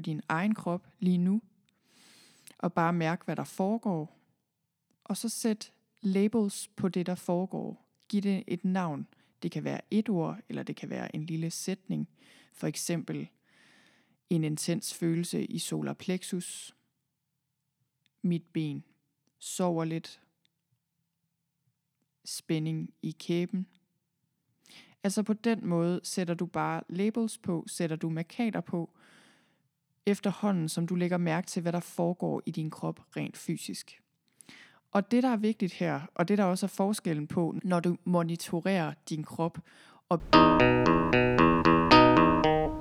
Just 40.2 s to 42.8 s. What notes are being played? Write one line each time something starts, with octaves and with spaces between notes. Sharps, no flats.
E2 D#4
B2
E2
B2
E2
E2
B2 D#4
E2
D#3